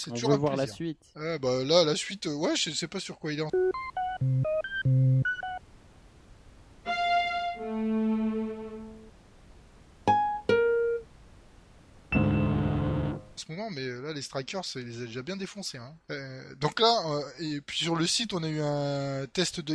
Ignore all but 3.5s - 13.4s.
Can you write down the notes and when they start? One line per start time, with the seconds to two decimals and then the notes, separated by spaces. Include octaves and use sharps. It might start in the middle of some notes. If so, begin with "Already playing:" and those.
3.53 F#4
3.74 C6
3.97 F#5
4.21 C3
4.44 D#5
4.64 G6
4.85 C3
5.25 F#6
5.43 F#5
6.87 F5
7.59 A3
10.07 G#5
10.49 A#4
12.12 E1 D2 G#2 D3 E7